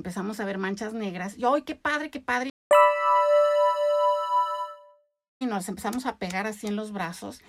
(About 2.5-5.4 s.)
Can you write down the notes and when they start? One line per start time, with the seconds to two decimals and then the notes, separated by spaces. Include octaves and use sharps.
2.71 D5 B5 E6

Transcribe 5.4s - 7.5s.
Y nos empezamos a pegar así en los brazos.